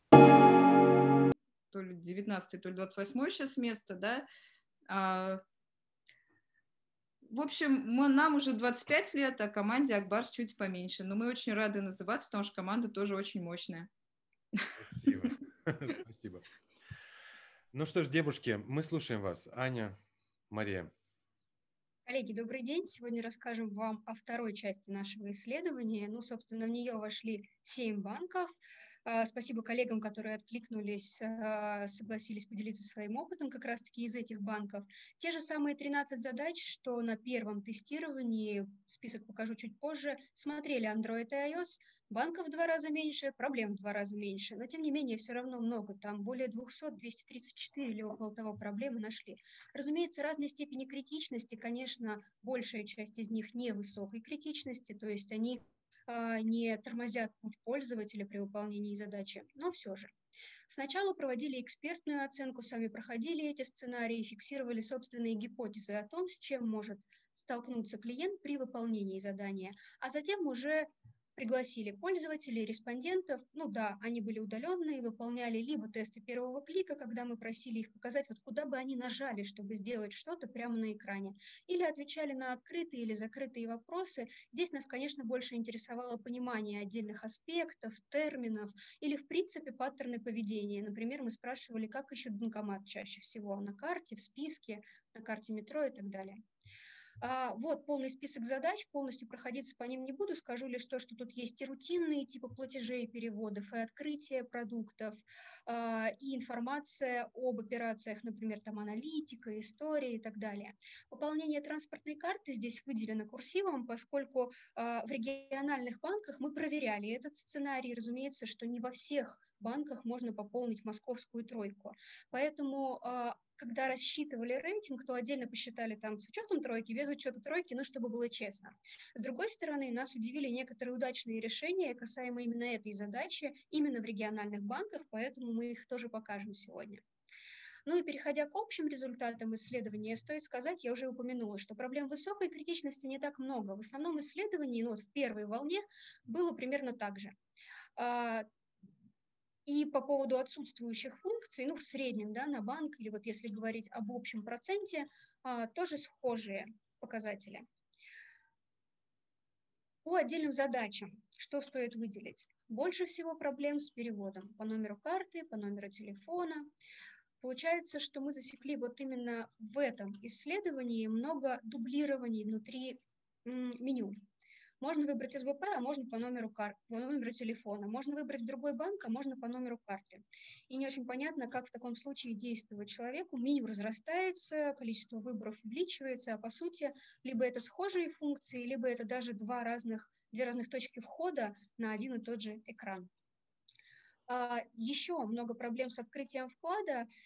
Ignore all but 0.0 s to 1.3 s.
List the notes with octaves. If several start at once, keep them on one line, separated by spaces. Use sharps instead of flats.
C#3 F#3 A#3 D4 G#5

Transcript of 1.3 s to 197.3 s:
то ли 19 то ли 28 сейчас место, да. А в общем, мы, нам уже 25 лет, а команде Акбарс чуть поменьше. Но мы очень рады называться, потому что команда тоже очень мощная. Спасибо. Спасибо. Ну что ж, девушки, мы слушаем вас. Аня, Мария. Коллеги, добрый день. Сегодня расскажем вам о второй части нашего исследования. Ну, собственно, в нее вошли семь банков. А, спасибо коллегам, которые откликнулись, а, согласились поделиться своим опытом как раз-таки из этих банков. Те же самые 13 задач, что на первом тестировании, список покажу чуть позже, смотрели Android и iOS, банков в два раза меньше, проблем в два раза меньше, но тем не менее все равно много, там более 200, 234 или около того проблемы нашли. Разумеется, разной степени критичности, конечно, большая часть из них невысокой критичности, то есть они не тормозят путь пользователя при выполнении задачи, но все же. Сначала проводили экспертную оценку, сами проходили эти сценарии, фиксировали собственные гипотезы о том, с чем может столкнуться клиент при выполнении задания, а затем уже пригласили пользователей, респондентов. Ну да, они были удаленные, выполняли либо тесты первого клика, когда мы просили их показать, вот куда бы они нажали, чтобы сделать что-то прямо на экране, или отвечали на открытые или закрытые вопросы. Здесь нас, конечно, больше интересовало понимание отдельных аспектов, терминов или, в принципе, паттерны поведения. Например, мы спрашивали, как ищут банкомат чаще всего на карте, в списке, на карте метро и так далее. А, вот полный список задач, полностью проходиться по ним не буду, скажу лишь то, что тут есть и рутинные типы платежей переводов, и открытие продуктов, а, и информация об операциях, например, там аналитика, история и так далее. Пополнение транспортной карты здесь выделено курсивом, поскольку а, в региональных банках мы проверяли этот сценарий, разумеется, что не во всех банках можно пополнить московскую тройку. Поэтому когда рассчитывали рейтинг, то отдельно посчитали там с учетом тройки, без учета тройки, ну, чтобы было честно. С другой стороны, нас удивили некоторые удачные решения, касаемо именно этой задачи, именно в региональных банках, поэтому мы их тоже покажем сегодня. Ну и переходя к общим результатам исследования, стоит сказать, я уже упомянула, что проблем высокой критичности не так много. В основном исследований, ну, в первой волне было примерно так же. И по поводу отсутствующих функций, ну, в среднем, да, на банк, или вот если говорить об общем проценте, а, тоже схожие показатели. По отдельным задачам, что стоит выделить? Больше всего проблем с переводом по номеру карты, по номеру телефона. Получается, что мы засекли вот именно в этом исследовании много дублирований внутри меню. Можно выбрать СБП, а можно по номеру, кар... по номеру телефона. Можно выбрать другой банк, а можно по номеру карты. И не очень понятно, как в таком случае действовать человеку. Меню разрастается, количество выборов увеличивается, а по сути либо это схожие функции, либо это даже два разных, две разных точки входа на один и тот же экран. А, еще много проблем с открытием вклада.